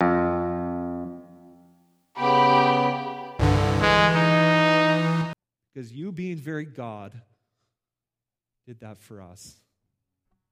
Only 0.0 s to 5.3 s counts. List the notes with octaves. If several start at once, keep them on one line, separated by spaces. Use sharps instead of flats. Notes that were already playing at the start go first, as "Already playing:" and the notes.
F2
C#3 B3 G4 B5
C2 G2 D3
E3 G#3
D#4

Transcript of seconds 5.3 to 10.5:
Because you, being very God, did that for us.